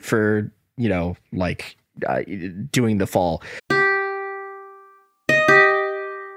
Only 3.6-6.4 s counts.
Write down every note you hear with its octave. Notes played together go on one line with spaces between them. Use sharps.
G4
D#5
G4